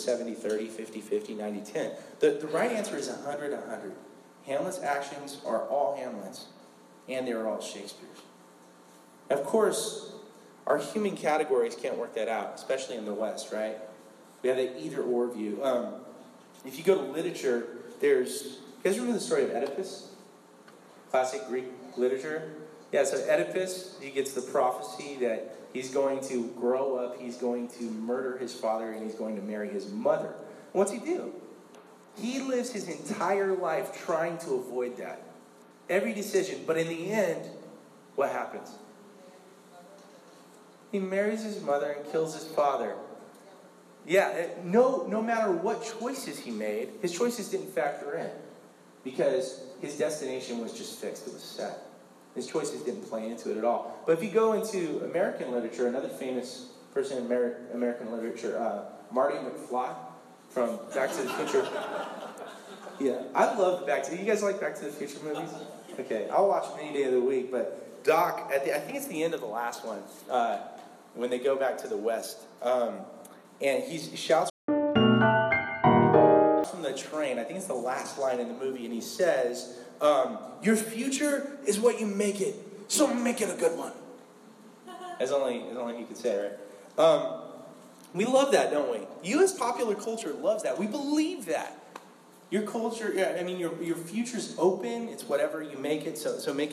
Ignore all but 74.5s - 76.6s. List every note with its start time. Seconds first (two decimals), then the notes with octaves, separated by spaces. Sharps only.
74.68 D4
74.95 B2 A3 F6 F7
75.21 E5 A5 D6 F#6
75.51 G6 C7
75.84 G2 A#2 D#3 F#5 A#5 B5
76.13 D#4 G4 G#4 A#4 D5 G#5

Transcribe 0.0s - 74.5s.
70 30, 50 50, 90 10. The, the right answer is 100 100. Hamlet's actions are all Hamlet's, and they're all Shakespeare's. Of course, our human categories can't work that out, especially in the West, right? We have the either or view. Um, if you go to literature, there's. You guys remember the story of Oedipus? Classic Greek literature? Yeah, so Oedipus, he gets the prophecy that he's going to grow up, he's going to murder his father, and he's going to marry his mother. what's he do? He lives his entire life trying to avoid that. Every decision, but in the end, what happens? He marries his mother and kills his father. Yeah, no, no matter what choices he made, his choices didn't factor in because his destination was just fixed, it was set. His choices didn't play into it at all. But if you go into American literature, another famous person in Amer- American literature, uh, Marty McFly from Back to the Future. Yeah, I love Back to. You guys like Back to the Future movies? Okay, I'll watch them any day of the week. But Doc, at the, I think it's the end of the last one uh, when they go back to the West, um, and he shouts